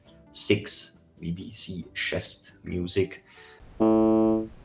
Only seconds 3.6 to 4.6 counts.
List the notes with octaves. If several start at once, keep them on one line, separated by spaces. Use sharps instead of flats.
A2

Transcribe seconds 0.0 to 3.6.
Six, BBC 6 Music,